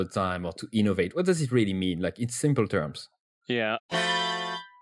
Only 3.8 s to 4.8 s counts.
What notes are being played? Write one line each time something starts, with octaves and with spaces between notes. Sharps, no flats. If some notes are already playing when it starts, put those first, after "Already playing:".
F3 A3 F#4 B5 G6 A6